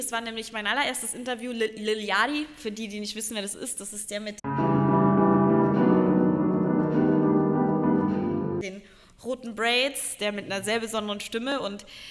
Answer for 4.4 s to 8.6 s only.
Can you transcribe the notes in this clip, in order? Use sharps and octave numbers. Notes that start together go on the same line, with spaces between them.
C#3
E3 G3
C#3
E3 G3
C#3
E3 G3
C#3
E3 G3
D#3
F#3 B3 D4
D#3
F#3 B3 D4
D#3
F#3 B3 D4
D#3
F#3 B3 D4
D#3
G3 B3 D4 G4
D#3
G3 B3 D4 G4
D#3
G3 B3 D4 G4
D#3
G3 B3 D4 G4
G2
D3 F3
G2
D3 F3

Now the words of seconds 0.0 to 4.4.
Das war nämlich mein allererstes Interview. Lil Lil Yachty, für die, die nicht wissen, wer das ist, das ist der mit